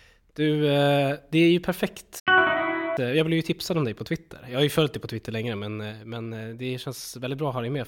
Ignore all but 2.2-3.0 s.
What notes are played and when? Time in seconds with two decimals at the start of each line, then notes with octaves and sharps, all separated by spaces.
2.28 F#4
2.38 E4
2.47 D#4
2.57 E4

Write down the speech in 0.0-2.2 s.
Du, eh, det är ju perfekt.